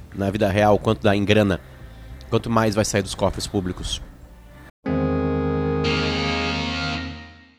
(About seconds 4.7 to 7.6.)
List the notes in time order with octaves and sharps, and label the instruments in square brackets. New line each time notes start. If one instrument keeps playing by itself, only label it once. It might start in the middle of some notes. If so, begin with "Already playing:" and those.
[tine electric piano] E2 C4 [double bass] D#3 [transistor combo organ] G#3
[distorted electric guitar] A#3 D#4